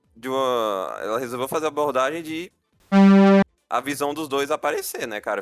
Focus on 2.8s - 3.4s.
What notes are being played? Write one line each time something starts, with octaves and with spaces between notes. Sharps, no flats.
G3